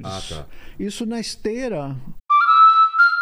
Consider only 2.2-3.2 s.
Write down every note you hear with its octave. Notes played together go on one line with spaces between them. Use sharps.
D6
F6
E6
F6